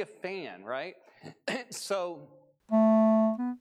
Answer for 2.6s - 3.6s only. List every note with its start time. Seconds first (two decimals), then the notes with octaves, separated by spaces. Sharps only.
2.71 A3
3.38 B3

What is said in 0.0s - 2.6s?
a fan, right? so,